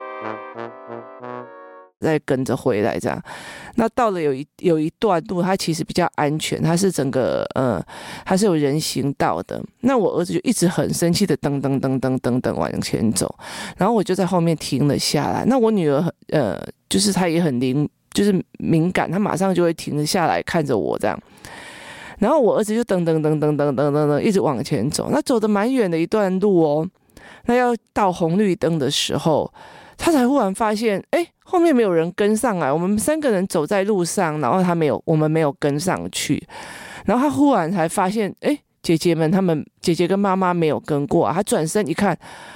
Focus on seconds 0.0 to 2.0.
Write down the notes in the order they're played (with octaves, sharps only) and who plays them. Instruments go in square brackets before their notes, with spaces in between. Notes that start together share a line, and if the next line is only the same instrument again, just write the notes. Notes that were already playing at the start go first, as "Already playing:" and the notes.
Already playing: [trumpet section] B3 D#4 G4 C5 D#5
[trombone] A2
[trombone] A#2 [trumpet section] B3 D4 G4 C5 E5
[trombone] A#2
[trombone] B2 [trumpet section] B3 D#4 F#4 A#4 C#5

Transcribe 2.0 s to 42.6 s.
在跟着回来这样。那到了有一有一段路，它其实比较安全，它是整个呃它是有人行道的。那我儿子就一直很生气的噔噔噔噔噔噔往前走，然后我就在后面停了下来。那我女儿呃就是她也很灵。就是敏感，他马上就会停下来看着我这样，然后我儿子就噔噔噔噔噔噔噔噔一直往前走，那走的蛮远的一段路哦，那要到红绿灯的时候，他才忽然发现，哎，后面没有人跟上来，我们三个人走在路上，然后他没有，我们没有跟上去，然后他忽然才发现，哎，姐姐们他们姐姐跟妈妈没有跟过啊，他转身一看，